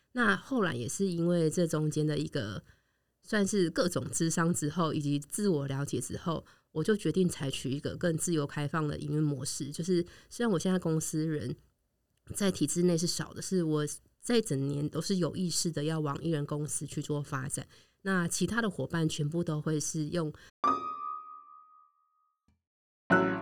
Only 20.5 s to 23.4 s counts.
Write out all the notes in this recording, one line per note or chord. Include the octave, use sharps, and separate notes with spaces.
D6 D#6
A1 F#3 C#4 E6 F#6